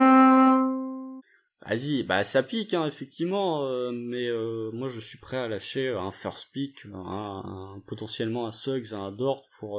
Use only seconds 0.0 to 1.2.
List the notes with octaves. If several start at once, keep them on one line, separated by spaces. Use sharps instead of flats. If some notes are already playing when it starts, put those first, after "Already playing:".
Already playing: C4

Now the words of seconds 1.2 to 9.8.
Vas-y, bah ça pique hein, effectivement, euh, mais euh, moi je suis prêt à lâcher un first pick, un, potentiellement un Suggs, un Dort pour.